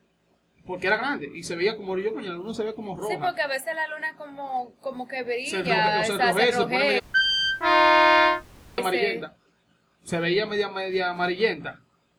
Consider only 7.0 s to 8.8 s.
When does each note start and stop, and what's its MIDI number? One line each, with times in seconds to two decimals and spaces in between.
7.15 7.51 91
7.63 8.35 63
7.63 8.32 65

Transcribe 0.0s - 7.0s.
Porque era grande y se veía como yo, coño, la luna se ve como roja. Sí, porque a veces la luna como, como que se, brilla, roje- se o sea, enrojece, se pone media enrojece.